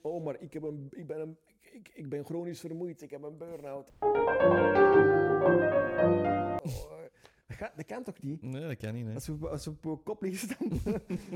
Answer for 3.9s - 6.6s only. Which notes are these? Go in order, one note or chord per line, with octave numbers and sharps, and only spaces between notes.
G#4
A#4
C5
G2 F3 C#5
C5
A#4
G4
G#2 D#3 G4
F4
G4
C#5
G#2 F3 C5
D#5
C#5
G2 F3 D#5
F5